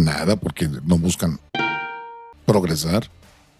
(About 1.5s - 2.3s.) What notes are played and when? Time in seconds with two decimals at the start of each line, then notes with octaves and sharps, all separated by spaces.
1.55 A#4 G5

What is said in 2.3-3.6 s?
progresar.